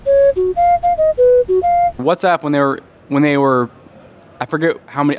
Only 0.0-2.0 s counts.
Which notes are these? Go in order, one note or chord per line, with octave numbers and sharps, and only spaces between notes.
C#5
F#4
F5
F5
D#5
B4
F#4
F5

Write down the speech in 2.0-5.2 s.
WhatsApp when they were when they were, I forget how many.